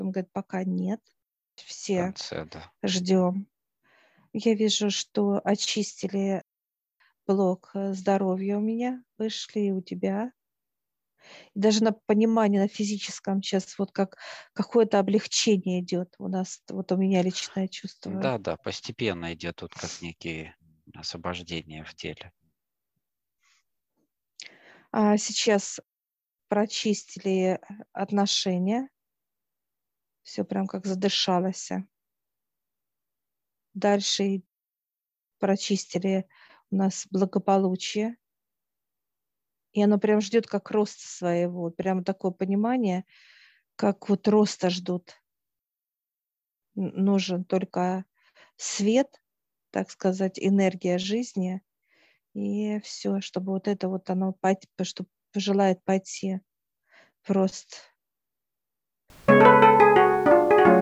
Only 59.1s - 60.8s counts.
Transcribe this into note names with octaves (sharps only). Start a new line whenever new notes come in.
C#3 G#3 B3 C#5
A4
B4
A4
G#4
F#4
D4
F4
G#4
F#4
F#3 A3 C#4 F4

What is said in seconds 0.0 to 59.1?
Он говорит, пока нет. Все конце, да. ждем. Я вижу, что очистили блок э, здоровья у меня, вышли у тебя. И даже на понимание на физическом сейчас вот как какое-то облегчение идет у нас, вот у меня личное чувство. Да, да, постепенно идет тут как некие освобождения в теле. А сейчас прочистили отношения. Все прям как задышалось. Дальше прочистили у нас благополучие. И оно прям ждет как роста своего. Прям такое понимание, как вот роста ждут. Нужен только свет, так сказать, энергия жизни. И все, чтобы вот это вот оно, чтобы пожелает пойти в рост.